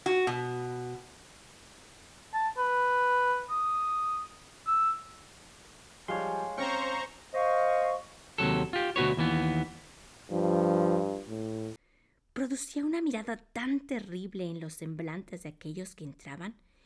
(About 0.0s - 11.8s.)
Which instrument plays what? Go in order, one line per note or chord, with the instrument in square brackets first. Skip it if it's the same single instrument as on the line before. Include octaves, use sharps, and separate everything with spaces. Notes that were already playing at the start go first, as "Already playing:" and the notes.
[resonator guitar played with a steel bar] F#4
B2
[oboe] A5
B4
D#6
E6
[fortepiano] F3 G3 [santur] G#3 [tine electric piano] C#5 F5 C6
[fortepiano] C4 C#4 G5 [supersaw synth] C5 A#5 C#6
[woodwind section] C5 D#5 F5 C#6
[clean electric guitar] D#2 C3 F#3 A4
F4 G4
D2 B2 F#4 B4 C#5
D#2 E3 B3
[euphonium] G2 [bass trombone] F3
[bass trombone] A2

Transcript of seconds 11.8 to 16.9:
Producía una mirada tan terrible en los semblantes de aquellos que entraban